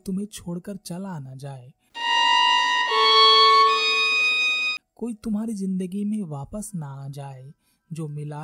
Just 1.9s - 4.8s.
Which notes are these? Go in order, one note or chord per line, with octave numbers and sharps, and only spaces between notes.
A#5 B5
A4 C#6
D#6